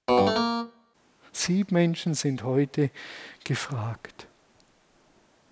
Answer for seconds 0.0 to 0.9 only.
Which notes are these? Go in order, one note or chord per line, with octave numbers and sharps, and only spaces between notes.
B2
G2
A3
A#3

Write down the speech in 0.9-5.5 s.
Siebmenschen sind heute gefragt.